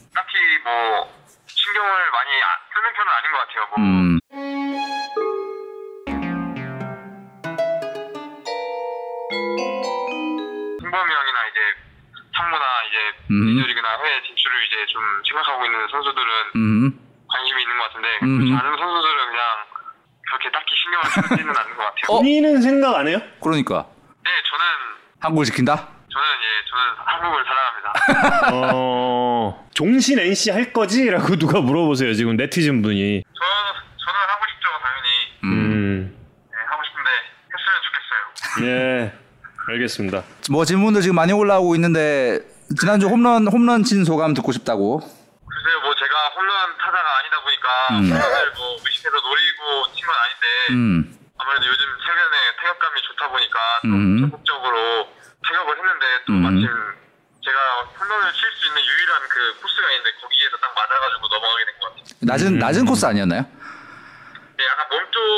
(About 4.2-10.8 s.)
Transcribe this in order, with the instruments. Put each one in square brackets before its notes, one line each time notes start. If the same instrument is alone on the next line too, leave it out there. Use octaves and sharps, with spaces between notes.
[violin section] C#4
G#5
[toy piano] G4 A4
[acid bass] C#2 [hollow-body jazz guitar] G#2 A#3 C#4
[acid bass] F3
C3
[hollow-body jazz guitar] G3
[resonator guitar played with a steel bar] E3
E5
G#4
G#4
D4
[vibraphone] A#4 B4 D5 F5 A5 A#5
G#3 F4 B4 B5
B3 C4 C5 C#5 F5 F#5
B4 D5 G5 A#5 B5
B3 D#4
G#4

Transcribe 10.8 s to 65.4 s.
승범이 형이나 이제 상무나 이제 음. 메이저리그나 해외 진출을 이제 좀 생각하고 있는 선수들은 음. 관심이 있는 것 같은데 음. 않은 선수들은 그냥 그렇게 딱히 신경을 쓰지는 않는 것 같아요. 어? 본인은 생각 안 해요? 그러니까 네, 저는 한국을 지킨다. 저는 예, 저는 한국을 사랑합니다. 어, 종신 NC 할 거지? 라고 누가 물어보세요, 지금 네티즌 분이. 저 저는 하고 싶죠, 당연히. 음, 네, 하고 싶은데 했으면 좋겠어요. 예, 알겠습니다. 뭐 질문도 지금 많이 올라오고 있는데 지난주 홈런 홈런 친 소감 듣고 싶다고. 글쎄요, 뭐 제가 홈런 타자가 아니다 보니까 음. 홈런을 뭐 의식해서 노리고 친 건 아닌데 음. 아무래도 요즘 최근에 타격감이 좋다 보니까 좀 음. 적극적으로 타격을 했는데 또 음. 마침 제가 홈런을 칠 수 있는 유일한 그 코스가 있는데 거기에서 딱 맞아가지고 넘어가게 된 것 같아요. 낮은 낮은 코스 아니었나요? 네, 약간 몸쪽